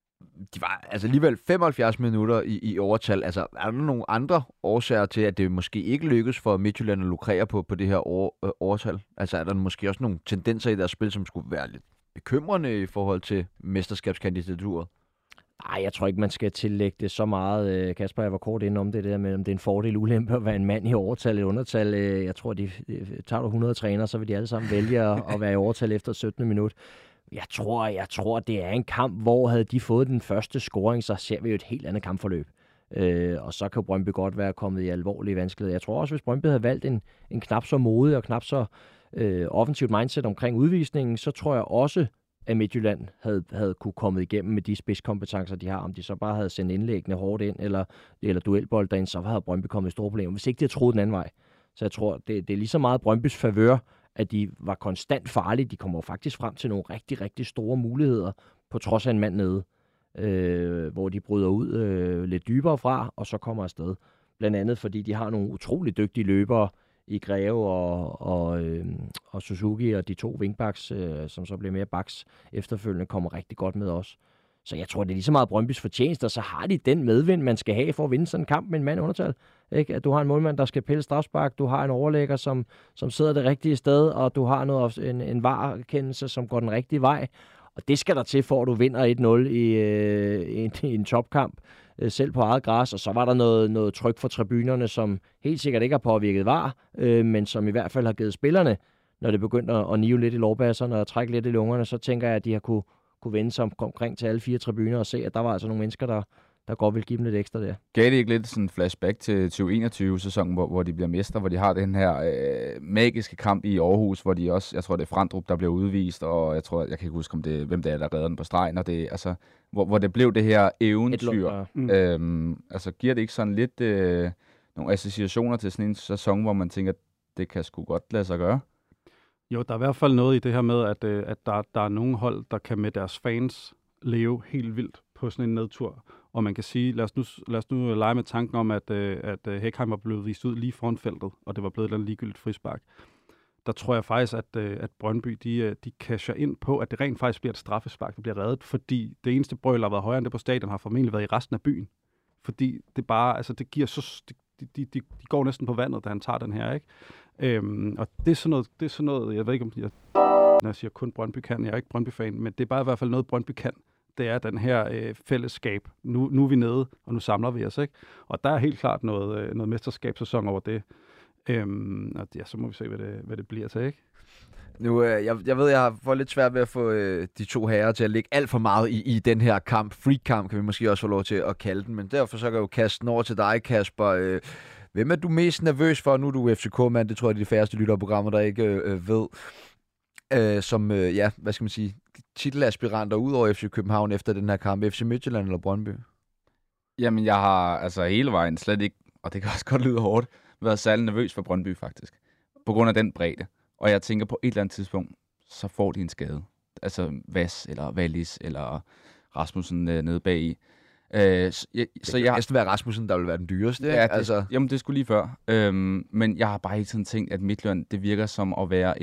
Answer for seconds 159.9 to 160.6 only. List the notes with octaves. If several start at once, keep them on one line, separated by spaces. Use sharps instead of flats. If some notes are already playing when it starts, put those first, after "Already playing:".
G3 B3 D#4 E5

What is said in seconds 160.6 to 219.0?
når jeg siger kun Brøndby kan, jeg er ikke Brøndby-fan, men det er bare i hvert fald noget, Brøndby kan. Det er den her øh, fællesskab. Nu, nu er vi nede, og nu samler vi os, ikke? Og der er helt klart noget, øh, noget mesterskabssæson over det. Øhm, og ja, så må vi se, hvad det, hvad det bliver til, ikke? Nu, øh, jeg, jeg ved, jeg har fået lidt svært ved at få øh, de to herrer til at ligge alt for meget i, i den her kamp. Freak-kamp kan vi måske også få lov til at kalde den, men derfor så kan jeg jo kaste den over til dig, Kasper. Øh, hvem er du mest nervøs for? Nu er du FCK-mand, det tror jeg, det er de færreste lytterprogrammer, der ikke øh, øh, ved. Øh, som, øh, ja, hvad skal man sige, titelaspiranter ud over FC København efter den her kamp. FC Midtjylland eller Brøndby? Jamen, jeg har altså hele vejen slet ikke, og det kan også godt lyde hårdt, været særlig nervøs for Brøndby faktisk. På grund af den bredde. Og jeg tænker på et eller andet tidspunkt, så får de en skade. Altså Vas eller Wallis eller Rasmussen øh, nede bag i. Øh, så jeg, Så så det jeg, næsten være Rasmussen, der vil være den dyreste. Ja, det, altså, jamen det skulle lige før. Øhm, men jeg har bare hele tiden tænkt, at Midtjylland, det virker som at være